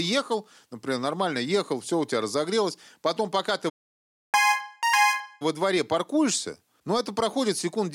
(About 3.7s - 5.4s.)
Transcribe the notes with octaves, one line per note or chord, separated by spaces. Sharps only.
G#5 C6
A#5
G#5 C6